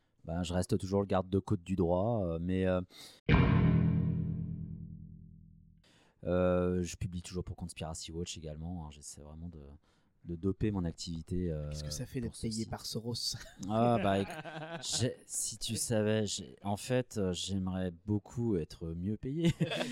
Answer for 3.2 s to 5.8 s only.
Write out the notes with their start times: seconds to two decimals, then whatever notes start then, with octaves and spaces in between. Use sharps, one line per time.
3.29 E1 A#1 F#2 D#3